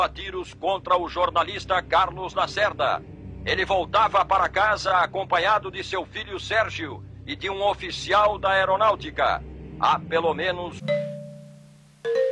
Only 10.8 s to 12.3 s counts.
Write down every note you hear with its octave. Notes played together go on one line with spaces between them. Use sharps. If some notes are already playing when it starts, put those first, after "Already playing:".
Already playing: D3 F3 G#3
D5
A#4
C5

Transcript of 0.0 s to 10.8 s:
a tiros contra o jornalista Carlos Lacerda. Ele voltava para casa acompanhado de seu filho Sérgio e de um oficial da aeronáutica. Há pelo menos